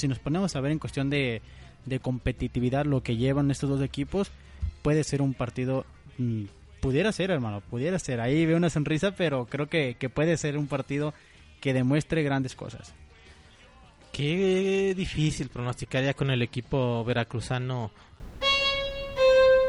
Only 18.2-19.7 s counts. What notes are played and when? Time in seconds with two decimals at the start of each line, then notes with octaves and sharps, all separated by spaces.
18.43 C#5
19.17 C5